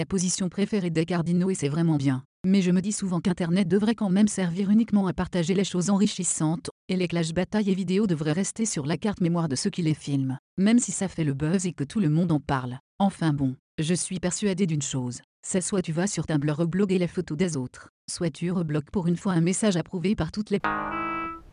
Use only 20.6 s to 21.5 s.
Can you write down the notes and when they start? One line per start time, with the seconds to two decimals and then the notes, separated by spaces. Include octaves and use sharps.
20.64 G#2 D#3 G#3
20.76 D4
20.90 E4